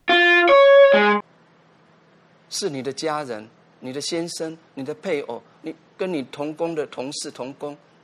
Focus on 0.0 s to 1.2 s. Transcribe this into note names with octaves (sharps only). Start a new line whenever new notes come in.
F4
C#5
G#3